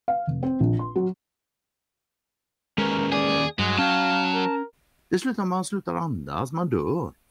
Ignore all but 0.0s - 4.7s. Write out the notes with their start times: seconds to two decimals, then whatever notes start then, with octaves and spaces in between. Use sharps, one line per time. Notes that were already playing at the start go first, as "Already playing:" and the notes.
0.08 F5
0.27 F1
0.43 C4
0.60 A#1
0.79 C6
0.96 F#3
2.78 D#2 G#3 C#4 A#4 B4
3.12 G#4 D5
3.59 G2 F#3 G#3
3.79 C#4 F5 G5 A5
4.34 A#4